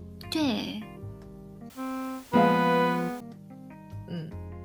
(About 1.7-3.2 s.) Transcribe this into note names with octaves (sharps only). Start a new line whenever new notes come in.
C4
A#2 F3 G#3 B3 B4 F5